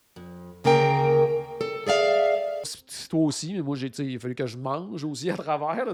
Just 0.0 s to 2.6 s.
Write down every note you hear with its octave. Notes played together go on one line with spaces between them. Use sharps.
F2
D2 C#3 A#3 A#4 G5
A4
G#4 D5 E5 F5